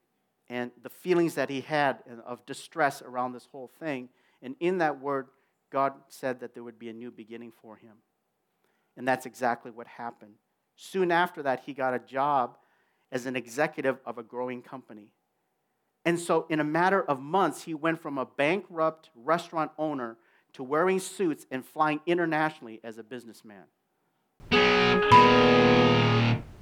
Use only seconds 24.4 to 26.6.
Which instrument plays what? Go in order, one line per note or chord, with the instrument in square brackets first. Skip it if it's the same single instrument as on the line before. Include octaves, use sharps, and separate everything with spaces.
[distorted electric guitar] F#3 B3 [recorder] G#4
[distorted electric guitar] A#2 D#3 [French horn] B3 [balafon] B5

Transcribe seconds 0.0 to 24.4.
and the feelings that he had of distress around this whole thing. And in that word, God said that there would be a new beginning for him. And that's exactly what happened. Soon after that, he got a job as an executive of a growing company. And so, in a matter of months, he went from a bankrupt restaurant owner to wearing suits and flying internationally as a businessman.